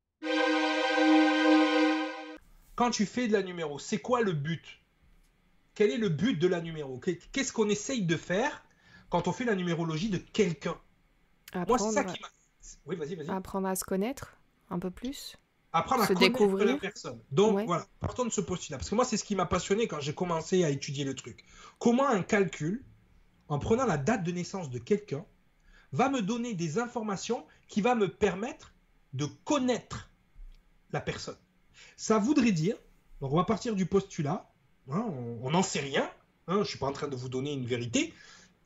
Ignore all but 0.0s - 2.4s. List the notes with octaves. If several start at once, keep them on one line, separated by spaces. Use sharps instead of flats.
D#4 B4 C5 G5